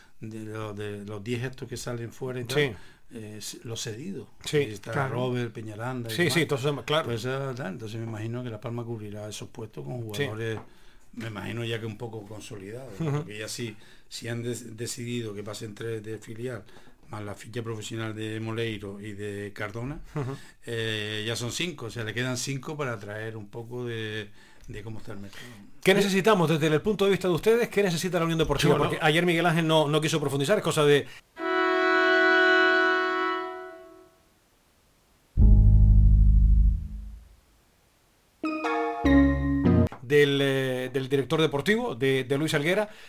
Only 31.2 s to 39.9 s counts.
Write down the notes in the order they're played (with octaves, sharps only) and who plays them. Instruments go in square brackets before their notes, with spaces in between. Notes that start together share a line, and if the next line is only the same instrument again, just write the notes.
[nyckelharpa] E4 F#4
[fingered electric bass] D#1 G#1 G#2
[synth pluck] D#4 D#6 D#7
A#4 F5 G#5 C#6 D#6 A6
C#2 C#3 C#4 C6 A#6
F#2 B2 F3 A#3 D#5